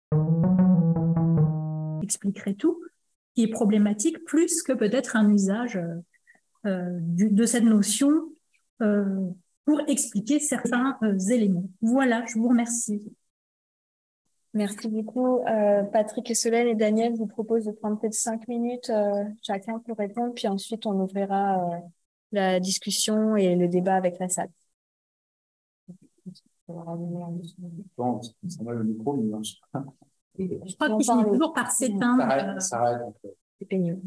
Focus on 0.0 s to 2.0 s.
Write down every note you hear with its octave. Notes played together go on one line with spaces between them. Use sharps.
D#3
E3
F#3
F#3
E3
E3
E3
D#3